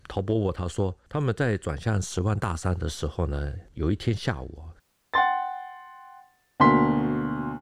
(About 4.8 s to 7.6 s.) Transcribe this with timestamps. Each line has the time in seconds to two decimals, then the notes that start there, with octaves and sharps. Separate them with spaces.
5.14 F#5 G5 C6 A6
6.60 D2 B2 A#3 C6 B6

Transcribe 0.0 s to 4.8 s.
陶伯伯他说，他们在转向十万大山的时候呢，有一天下午。